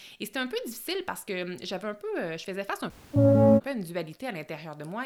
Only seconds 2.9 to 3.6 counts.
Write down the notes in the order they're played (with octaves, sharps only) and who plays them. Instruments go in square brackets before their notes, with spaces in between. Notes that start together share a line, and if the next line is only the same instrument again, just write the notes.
[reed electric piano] A2 [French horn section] C#4
[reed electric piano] A3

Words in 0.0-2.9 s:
Et c'était un peu difficile parce que j'avais un peu, euh, je faisais face un